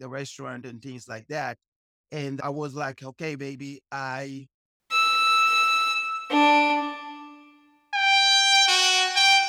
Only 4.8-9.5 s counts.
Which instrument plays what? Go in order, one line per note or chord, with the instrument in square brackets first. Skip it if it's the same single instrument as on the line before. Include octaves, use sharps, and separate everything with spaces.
[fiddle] E6
D4
[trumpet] G5
F#4
G5